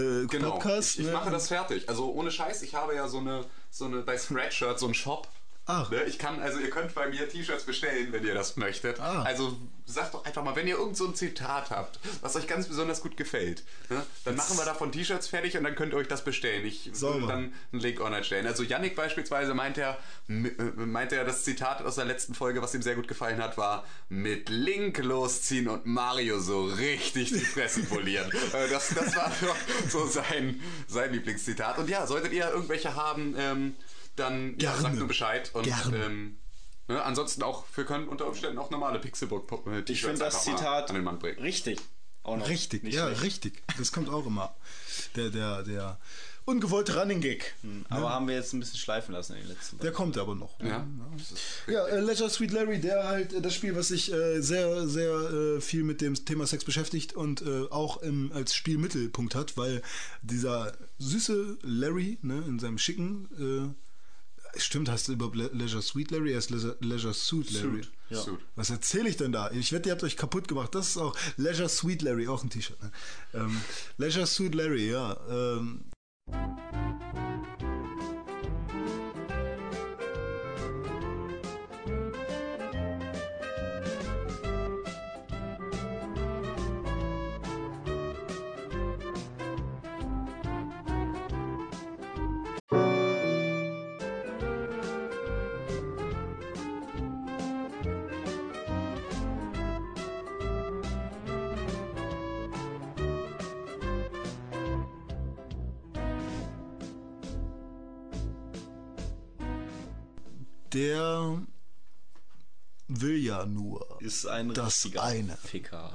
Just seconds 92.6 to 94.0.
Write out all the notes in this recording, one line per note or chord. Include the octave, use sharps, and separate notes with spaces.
B2 F#3 C#4 F#4 D5
E3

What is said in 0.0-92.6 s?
äh, Genau. Podcast. ich, ich ne? mache das fertig. Also ohne Scheiß, ich habe ja so eine, so eine bei Spreadshirt so einen Shop. Ach. Ne? Ich kann, also ihr könnt bei mir T-Shirts bestellen, wenn ihr das möchtet. Ah. Also sagt doch einfach mal, wenn ihr irgend so ein Zitat habt, was euch ganz besonders gut gefällt, ne? dann machen wir davon T-Shirts fertig und dann könnt ihr euch das bestellen. Ich würde dann einen Link online stellen. Also Yannick beispielsweise meint er, äh, meint er, das Zitat aus der letzten Folge, was ihm sehr gut gefallen hat, war mit Link losziehen und Mario so richtig die Fresse polieren. Äh, das, das war so so sein, sein Lieblingszitat. Und ja, solltet ihr irgendwelche haben, ähm, dann ja, Gerne. sagt nur Bescheid. Und Gerne. ähm, ne, ansonsten auch, wir können unter Umständen auch normale Pixelbook-T-Shirts Ich finde das Zitat an den Mann bringen. richtig. Auch noch. Richtig, Nicht ja, schlecht. richtig. Das kommt auch immer. Der, der, der ungewollte Running Gag. Aber haben wir jetzt ein bisschen schleifen lassen in den letzten Der kommt aber noch. Ja. Ja, äh, Leisure Sweet Larry, der halt äh, das Spiel, was sich äh, sehr, sehr äh, viel mit dem Thema Sex beschäftigt und äh, auch im, als Spielmittelpunkt hat, weil dieser süße Larry ne, in seinem schicken, äh, stimmt, heißt er überhaupt Le Leisure Sweet Larry? Er ist Leisure, Leisure Suit Larry. Suit, ja. Suit. Was erzähle ich denn da? Ich wette, ihr habt euch kaputt gemacht. Das ist auch Leisure Sweet Larry, auch ein T-Shirt. Ne? Ähm, Leisure Suit Larry, ja. Ähm,